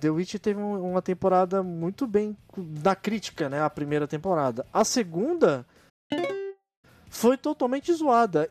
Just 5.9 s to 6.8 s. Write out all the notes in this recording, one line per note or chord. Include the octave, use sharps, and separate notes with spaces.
D4
F4
C#5
G4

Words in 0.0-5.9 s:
The Witcher teve um- uma temporada muito bem da crítica, né? A primeira temporada. A segunda